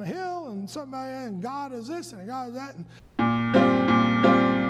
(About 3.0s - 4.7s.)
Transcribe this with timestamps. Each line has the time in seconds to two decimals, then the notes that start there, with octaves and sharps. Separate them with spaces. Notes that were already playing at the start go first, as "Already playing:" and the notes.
3.19 A#2
3.54 G3 C4 F4
3.88 A#2
4.23 G3 C4 F4